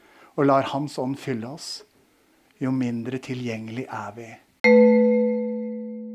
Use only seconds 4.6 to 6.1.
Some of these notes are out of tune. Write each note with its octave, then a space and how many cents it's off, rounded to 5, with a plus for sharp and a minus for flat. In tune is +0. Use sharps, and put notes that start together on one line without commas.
A3 +0 B4 +0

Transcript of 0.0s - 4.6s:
og lar Hans ånd fylle oss, jo mindre tilgjengelig er vi